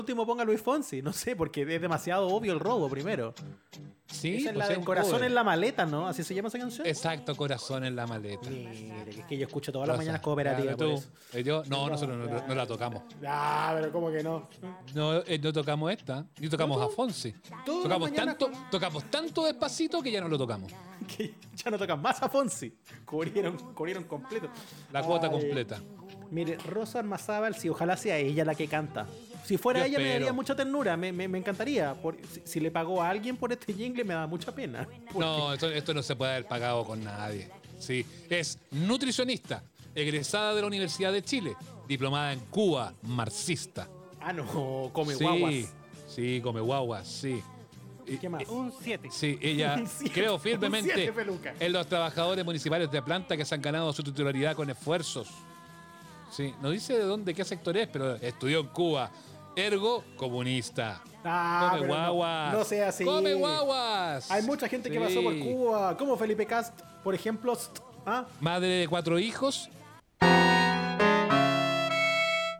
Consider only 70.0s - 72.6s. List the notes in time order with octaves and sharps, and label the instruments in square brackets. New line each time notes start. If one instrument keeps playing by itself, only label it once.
[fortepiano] F2 [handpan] F3 G4 F#5 [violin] B3 G#5 [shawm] A#5
[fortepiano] G#3 [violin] D4 [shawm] D#5
[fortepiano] C#3 [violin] F4 [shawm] E5
[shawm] E5 [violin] C#7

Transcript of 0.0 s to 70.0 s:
último ponga a Luis Fonsi, no sé, porque es demasiado obvio el robo primero. Sí, Esa es pues la del corazón cover. en la maleta, ¿no? ¿Así se llama esa canción? Exacto, corazón en la maleta. Mire, que es que yo escucho todas las Rosa. mañanas cooperativa por tú. eso. Eh, yo- no, nosotros no, no la tocamos. Ah, pero ¿cómo que no? No, eh, no tocamos esta, ni tocamos a Fonsi. Tocamos tanto, tocamos tanto despacito que ya no lo tocamos. Que ya no tocan más a Fonsi. Cubrieron, cubrieron completo. La cuota Ay. completa. Mire, Rosa Armazábal, si ojalá sea ella la que canta. Si fuera Yo ella me daría mucha ternura, me, me- me encantaría. Por- si, si le pagó a alguien por este jingle me da mucha pena. No, esto, esto no se puede haber pagado con nadie. Sí, es nutricionista, egresada de la Universidad de Chile, diplomada en Cuba, marxista. Ah, no, come sí, guaguas. sí, come guaguas, sí. ¿Y qué más? Un 7. Sí, ella siete, creo un firmemente siete, peluca. en los trabajadores municipales de planta que se han ganado su titularidad con esfuerzos. Sí, no dice de dónde, qué sector es, pero estudió en Cuba. Ergo, comunista. Ah, Come pero no- guaguas. No, sea así. Come guaguas. Hay mucha gente que pasó por Cuba, como Felipe Cast, por ejemplo. ¿ah? Madre de cuatro hijos